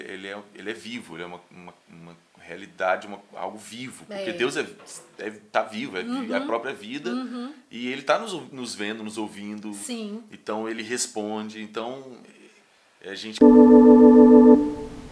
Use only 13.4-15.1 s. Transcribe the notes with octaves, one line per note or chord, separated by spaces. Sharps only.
B3 D4 A4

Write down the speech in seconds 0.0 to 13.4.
ele, é, ele é vivo, ele é uma, uma, uma realidade, uma, algo vivo. Porque É. Deus é, é, tá vivo, é, é a própria vida. E Ele está nos, nos vendo, nos ouvindo. Sim. Então Ele responde. Então a gente